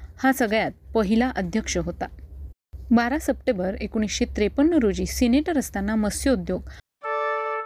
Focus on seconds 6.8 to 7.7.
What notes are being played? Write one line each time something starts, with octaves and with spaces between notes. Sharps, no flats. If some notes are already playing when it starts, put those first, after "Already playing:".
A4 D5